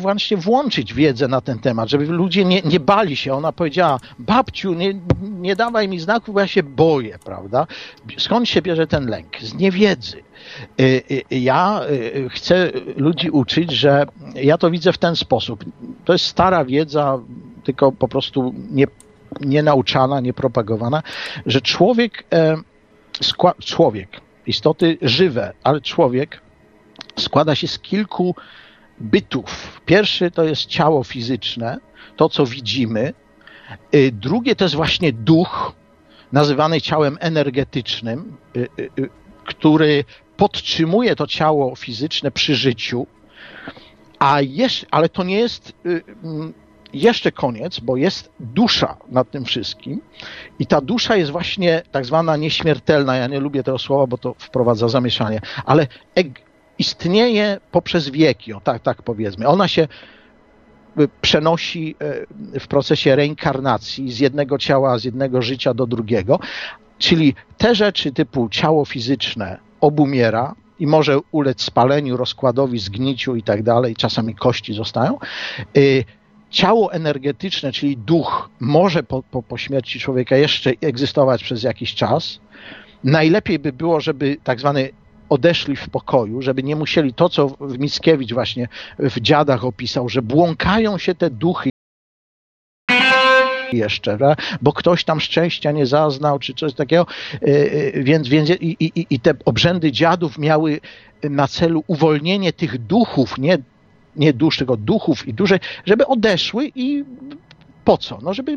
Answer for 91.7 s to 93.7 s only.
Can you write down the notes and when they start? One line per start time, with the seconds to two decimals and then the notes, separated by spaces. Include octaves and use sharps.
92.90 B3
93.01 C4
93.11 C4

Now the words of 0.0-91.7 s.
właśnie włączyć wiedzę na ten temat, żeby ludzie nie, nie bali się. Ona powiedziała, babciu, nie, nie dawaj mi znaków, bo ja się boję, prawda? Skąd się bierze ten lęk? Z niewiedzy. Y, y, ja y, chcę ludzi uczyć, że ja to widzę w ten sposób. To jest stara wiedza, tylko po prostu nie, nie nauczana, nie propagowana, że człowiek, e, człowiek, istoty żywe, ale człowiek składa się z kilku bytów. Pierwszy to jest ciało fizyczne, to co widzimy. Drugie to jest właśnie duch, nazywany ciałem energetycznym, który podtrzymuje to ciało fizyczne przy życiu, a jeszcze, ale to nie jest y, mm, jeszcze koniec, bo jest dusza nad tym wszystkim i ta dusza jest właśnie tak zwana nieśmiertelna. Ja nie lubię tego słowa, bo to wprowadza zamieszanie, ale istnieje poprzez wieki, o tak, tak powiedzmy. Ona się y, przenosi y, w procesie reinkarnacji z jednego ciała, z jednego życia do drugiego, czyli te rzeczy typu ciało fizyczne obumiera, i może ulec spaleniu, rozkładowi, zgniciu i tak dalej, czasami kości zostają. Y, Ciało energetyczne, czyli duch, może po, po, po śmierci człowieka jeszcze egzystować przez jakiś czas. Najlepiej by było, żeby tak zwany odeszli w pokoju, żeby nie musieli to, co Mickiewicz właśnie w dziadach opisał, że błąkają się te duchy